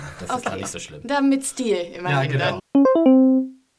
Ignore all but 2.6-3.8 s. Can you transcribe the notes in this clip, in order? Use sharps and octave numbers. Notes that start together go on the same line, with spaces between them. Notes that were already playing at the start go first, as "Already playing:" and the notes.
C#4
C5
E4
C4